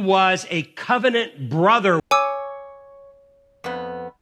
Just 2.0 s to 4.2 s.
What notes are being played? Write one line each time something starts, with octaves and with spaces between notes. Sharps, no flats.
C#5 G#5 D6 E6
F2 B3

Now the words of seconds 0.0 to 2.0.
was a covenant brother